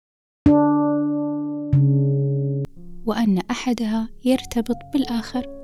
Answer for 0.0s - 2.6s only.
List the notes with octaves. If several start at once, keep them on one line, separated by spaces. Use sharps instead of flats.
D4
C#3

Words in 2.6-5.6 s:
وأن أحدها يرتبط بالآخر